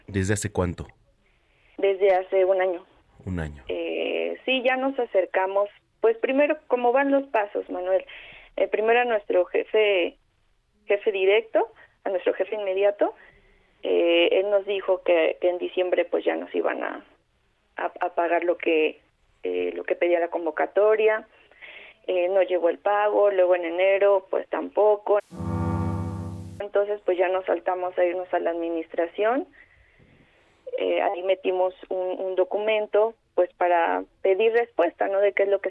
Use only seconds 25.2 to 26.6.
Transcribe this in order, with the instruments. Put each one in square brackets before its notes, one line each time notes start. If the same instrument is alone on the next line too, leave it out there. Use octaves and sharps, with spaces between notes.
[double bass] E2 G2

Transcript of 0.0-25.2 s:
¿Desde hace cuánto? Desde hace un año. Un año. Eh, sí, ya nos acercamos. Pues primero, ¿cómo van los pasos, Manuel? Eh, primero a nuestro jefe, jefe directo, a nuestro jefe inmediato, eh, él nos dijo que, en diciembre pues ya nos iban a, a, pagar lo que eh, lo que pedía la convocatoria. No llegó el pago luego en enero pues tampoco.